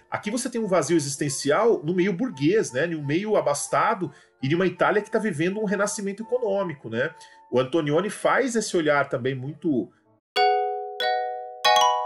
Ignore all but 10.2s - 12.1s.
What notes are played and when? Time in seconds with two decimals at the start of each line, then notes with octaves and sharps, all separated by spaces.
10.36 G#4 B4 F#5
11.00 B4 D#5 F#5
11.65 B4 D#5 F#5 G#5 C#6
11.76 C#6
11.81 B5